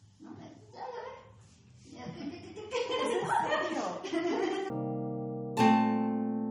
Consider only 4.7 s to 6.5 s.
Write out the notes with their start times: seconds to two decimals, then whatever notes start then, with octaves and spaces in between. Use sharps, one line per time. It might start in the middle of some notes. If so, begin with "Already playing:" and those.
Already playing: C3 D#3 G3 A#3
5.57 A#2 A3 C4 A5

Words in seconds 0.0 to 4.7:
¿no? Ya, ya ve. Ya, ¿qué- qué- qué- qué- qué-